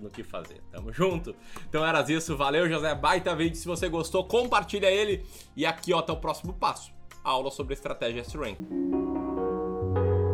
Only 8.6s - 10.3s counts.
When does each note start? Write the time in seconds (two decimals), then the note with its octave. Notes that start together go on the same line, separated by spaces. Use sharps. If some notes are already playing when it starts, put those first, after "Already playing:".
Already playing: F#3 D#4
8.71 C#4 F4
8.93 B1 D#4 F#4
9.15 D#4 F#4
9.37 F#3 F#4 A#4
9.82 F#2
9.96 G#4 B4